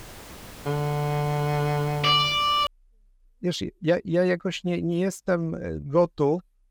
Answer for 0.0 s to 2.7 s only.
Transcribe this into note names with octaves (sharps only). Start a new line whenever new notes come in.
D3
D5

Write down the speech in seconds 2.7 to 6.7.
wiesz, ja, ja jakoś nie, nie jestem gotów